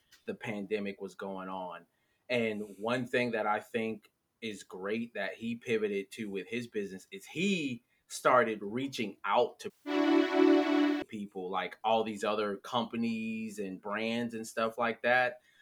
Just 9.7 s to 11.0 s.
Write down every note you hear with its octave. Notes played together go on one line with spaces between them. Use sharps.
D4 E4 F#4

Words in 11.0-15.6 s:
people like all these other companies and brands and stuff like that.